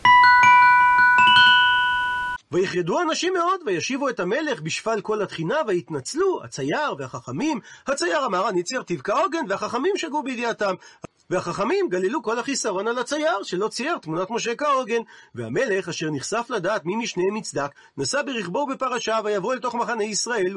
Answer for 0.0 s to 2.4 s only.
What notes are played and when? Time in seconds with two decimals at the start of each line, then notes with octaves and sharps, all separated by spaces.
0.05 B5 B6
0.24 F#6
0.43 B5 D7
0.62 F#6
0.80 B5
0.98 F#6
1.18 B5 E7
1.27 F#7
1.36 F#6 G7
1.47 F#7